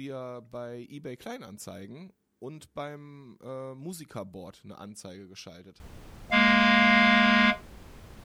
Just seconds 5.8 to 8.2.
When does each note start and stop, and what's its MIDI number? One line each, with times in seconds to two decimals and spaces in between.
6.31 7.50 56
6.31 7.50 58
6.31 7.50 77